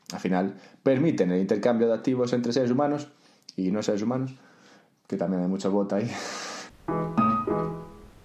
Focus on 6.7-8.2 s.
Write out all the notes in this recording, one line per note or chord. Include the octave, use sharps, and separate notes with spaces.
E3 G#3
A2 D#6
E3 G#3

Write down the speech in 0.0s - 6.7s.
al final permiten el intercambio de activos entre seres humanos y no seres humanos, que también hay mucho bot ahí.